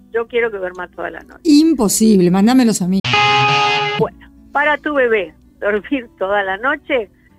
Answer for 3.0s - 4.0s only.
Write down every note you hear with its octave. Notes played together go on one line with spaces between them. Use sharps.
B2
C3 G#4
D3